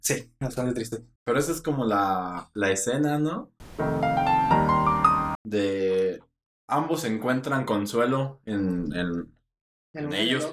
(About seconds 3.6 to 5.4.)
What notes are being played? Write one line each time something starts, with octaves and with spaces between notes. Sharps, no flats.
F1 F2 D#3 A3
F5
G5
A5
D#2 D#3 G3 A#5
C6
D6
D#6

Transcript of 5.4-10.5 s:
De ambos encuentran consuelo en, en, en uno ellos, del otro.